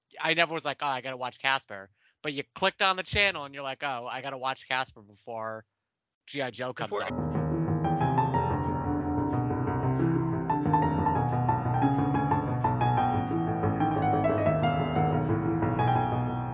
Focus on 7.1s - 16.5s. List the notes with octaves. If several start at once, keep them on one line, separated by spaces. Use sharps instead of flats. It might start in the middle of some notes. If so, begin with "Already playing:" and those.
Already playing: E1
D#2
D#2
E3
D#2
E2 G5
C3 G#5
C3 A5
F1 A#5
D2
E1
D3
D3
C2
B2
C2
C2
C3
E3
E3
C3
D3 A5
D#2
A5
F1 A#5
D#2
A5
B2 G#5
B2
B1 A5
B2
G5
C#3 G#5
D2
D2 G#5
D2 A5
B2
B1 A5
B2 G#5
B2 G5
A1
E3
A2
A1
D#3 G5
G5
G#1
F#5
G#1
E5
G#1
D#5
D#2 E5
E1 F5
E1
D#2 F#5
B1
A2
E3
B1
B2 G#5
G5
B1 G#5
B2
B2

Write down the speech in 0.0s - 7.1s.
I never was like, oh, I gotta watch Casper. But you clicked on the channel and you're like, oh, I gotta watch Casper before GI Joe comes Before on.